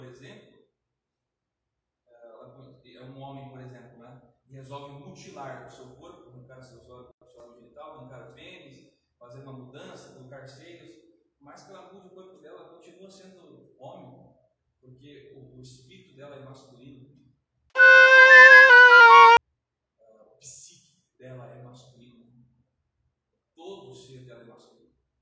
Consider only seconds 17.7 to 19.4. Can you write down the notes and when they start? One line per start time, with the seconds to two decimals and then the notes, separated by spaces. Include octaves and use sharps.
17.79 C5 F#6
18.10 G6
18.29 A6
18.50 G#6
18.69 B4 F#6
18.90 F6
19.00 A#4
19.10 C#6